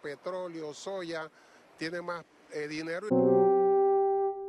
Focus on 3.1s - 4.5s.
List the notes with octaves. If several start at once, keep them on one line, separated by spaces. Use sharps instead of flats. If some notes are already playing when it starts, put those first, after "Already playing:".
Already playing: B2 F#3 C4
G4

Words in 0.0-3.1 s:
petróleo, soya, tienen más eh, dinero